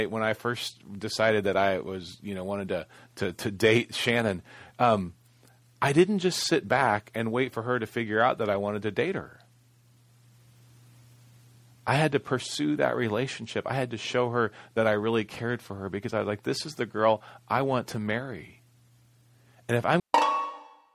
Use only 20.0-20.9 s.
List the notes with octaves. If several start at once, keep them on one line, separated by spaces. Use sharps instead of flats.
A5 A#5 C#6